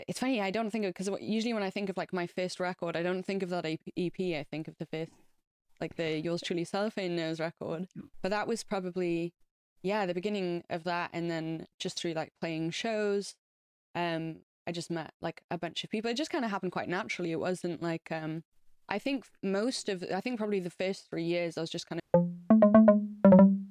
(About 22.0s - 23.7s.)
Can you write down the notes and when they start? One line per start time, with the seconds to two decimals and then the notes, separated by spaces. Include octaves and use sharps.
22.14 F3
22.50 A3
22.62 G#3
22.74 A3
22.88 G#3
23.25 G3
23.32 F#3
23.39 G3